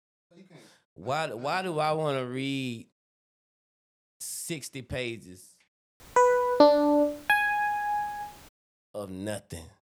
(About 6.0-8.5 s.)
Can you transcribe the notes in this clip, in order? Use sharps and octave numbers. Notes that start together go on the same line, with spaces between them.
B4
D4
G#5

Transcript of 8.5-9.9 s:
of nothing?